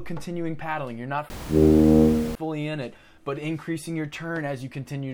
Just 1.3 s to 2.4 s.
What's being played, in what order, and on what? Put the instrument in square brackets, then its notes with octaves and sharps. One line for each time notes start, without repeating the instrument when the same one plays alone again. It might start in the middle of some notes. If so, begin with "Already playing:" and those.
[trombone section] D#2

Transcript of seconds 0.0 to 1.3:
continuing paddling. You're not